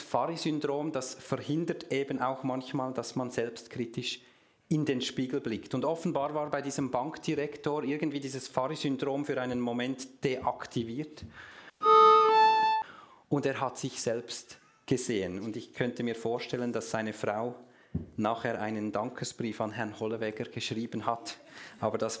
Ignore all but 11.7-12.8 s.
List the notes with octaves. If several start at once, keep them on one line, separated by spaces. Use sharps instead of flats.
A4 D#6
A5